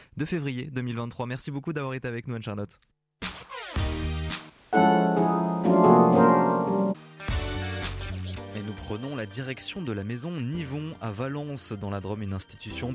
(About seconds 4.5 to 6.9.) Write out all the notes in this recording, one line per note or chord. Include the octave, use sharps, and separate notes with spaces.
F3 G#3 C#4 E4 A4 F#5
F3 D#4 E4 G#4
F3 F#3 A3 C#4 D4 F4
C3 F3 A#3 F#4 G#4 A4
A#3 C#4 D4 A#4 C5
G3